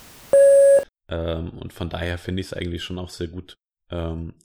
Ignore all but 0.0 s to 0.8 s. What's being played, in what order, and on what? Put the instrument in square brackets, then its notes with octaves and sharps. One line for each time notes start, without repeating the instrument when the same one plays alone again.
[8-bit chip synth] C#5